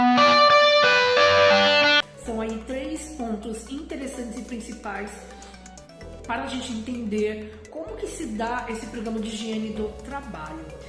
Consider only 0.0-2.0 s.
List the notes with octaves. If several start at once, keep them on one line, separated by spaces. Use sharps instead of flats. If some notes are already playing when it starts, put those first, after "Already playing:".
Already playing: B3
D5
D5
B4
D5
D4
D4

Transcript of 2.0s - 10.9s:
São aí três pontos interessantes e principais para a gente entender como que se dá esse programa de higiene do trabalho.